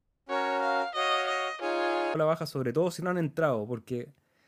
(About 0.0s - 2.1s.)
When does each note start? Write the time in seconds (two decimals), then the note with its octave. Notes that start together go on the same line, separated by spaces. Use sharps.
0.29 C#4 F#4 A#4 C#5
0.62 F5
0.95 F#4 C#5 D#5 F5
1.28 D#5
1.61 D#4 F4 G#4 C#5 G#5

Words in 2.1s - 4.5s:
a la baja, sobre todo si no han entrado, porque